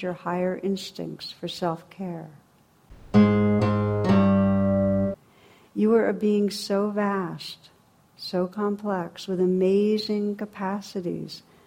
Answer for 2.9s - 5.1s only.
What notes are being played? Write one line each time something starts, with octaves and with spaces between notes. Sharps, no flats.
G#2 G#3
G#2 G#3
F#3
G2 G3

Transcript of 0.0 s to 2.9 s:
your higher instincts for self care.